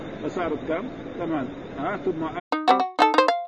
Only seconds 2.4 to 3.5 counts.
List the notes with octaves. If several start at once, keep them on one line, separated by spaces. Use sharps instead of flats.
D#4
G3 C4 F#4
F#4
D#4 F#4 A4
D#4 C5
F5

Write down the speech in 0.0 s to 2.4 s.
فصارت كم؟ ثمان ها ثم